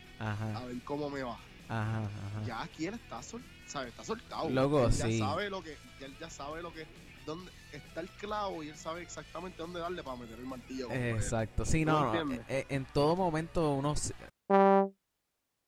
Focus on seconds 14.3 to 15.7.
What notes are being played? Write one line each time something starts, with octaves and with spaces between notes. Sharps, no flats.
G3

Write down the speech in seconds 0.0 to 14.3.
Ajá. a ver cómo me va. Ajá. Ajá. Ya aquí él está, sol, ¿sabes? está soltado. Loco, él ya sí. sabe lo que, él ya sabe lo que, dónde está el clavo y él sabe exactamente dónde darle para meter el martillo. él. Exacto, sí, ¿Tú no, no, entiendes? eh, en todo momento uno, se-